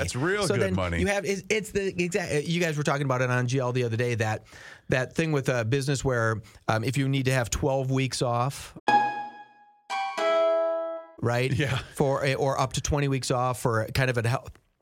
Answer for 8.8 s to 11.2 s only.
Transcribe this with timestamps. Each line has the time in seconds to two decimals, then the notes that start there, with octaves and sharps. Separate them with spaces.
8.88 G#5
9.90 G5 B5 C#6
10.17 E4 G#4 E5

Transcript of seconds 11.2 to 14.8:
right? Yeah. For or up to twenty weeks off for kind of a help.